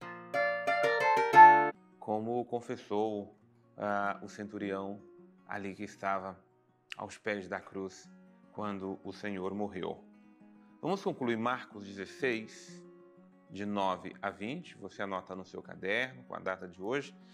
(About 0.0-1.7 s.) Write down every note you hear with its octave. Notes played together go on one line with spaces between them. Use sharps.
A#2 F3
D5 F5
D5 F5
A#4 D5
A4 C5
G4 A#4
D3 A3 F4 A4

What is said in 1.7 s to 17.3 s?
como confessou uh, o centurião ali que estava aos pés da cruz quando o Senhor morreu. Vamos concluir Marcos 16, de 9 a 20. Você anota no seu caderno com a data de hoje,